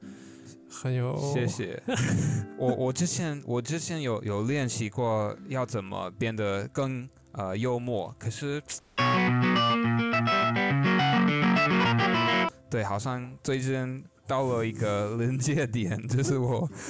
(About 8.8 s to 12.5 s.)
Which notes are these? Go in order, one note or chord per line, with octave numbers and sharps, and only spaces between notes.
B2 C#5
F#3 B3
B2
F#3 B3
A#2 D5
A#3
A#2
A#3
A#2 E5
G3 B3 E5
A#2
G3 B3
C#3
F#3 A#3
C#3 F#5
F#3 A#3
D3
F#3 A#3
D3 E5
F#3 A#3
B4
A#2 A#4
F#3 A#3 G4
A#2 E4
A#3
F#3